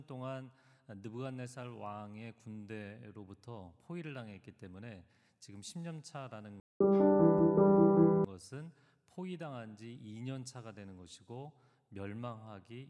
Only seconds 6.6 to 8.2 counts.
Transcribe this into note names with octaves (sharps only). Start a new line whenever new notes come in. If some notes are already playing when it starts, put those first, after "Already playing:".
G3
D4
E3
E3
G3
E3
E3